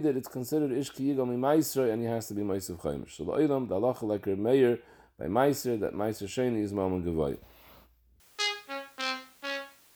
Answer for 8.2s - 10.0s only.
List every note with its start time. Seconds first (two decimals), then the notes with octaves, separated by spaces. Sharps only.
8.39 G#4
8.69 C#4
8.98 C4
9.43 C#4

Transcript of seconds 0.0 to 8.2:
that it's considered ishki yigal and he has to be maisav chaimish. So the olam, the like mayor by meiser, that meiser sheni is moment gavoy.